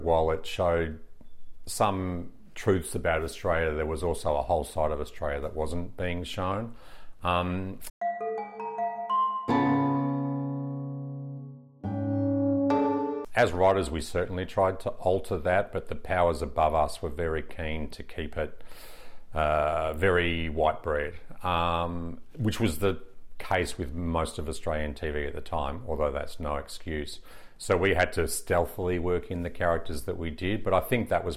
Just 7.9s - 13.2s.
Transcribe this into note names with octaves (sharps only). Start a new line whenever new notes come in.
F5
A4
G#5
A#5
F5
C6
C#3 B3 A5
G#2 C#4 G5
D4 G#4 A4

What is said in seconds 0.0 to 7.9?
while it showed some truths about Australia, there was also a whole side of Australia that wasn't being shown. Um,